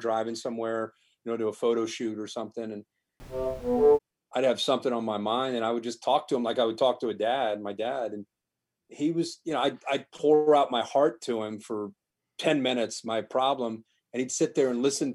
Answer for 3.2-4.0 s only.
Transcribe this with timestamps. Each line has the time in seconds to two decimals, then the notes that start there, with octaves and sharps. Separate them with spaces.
3.29 C3
3.59 B2
3.75 D3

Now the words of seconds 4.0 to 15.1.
I'd have something on my mind and I would just talk to him like I would talk to a dad, my dad. And he was, you know, I'd, I'd pour out my heart to him for 10 minutes, my problem. And he'd sit there and listen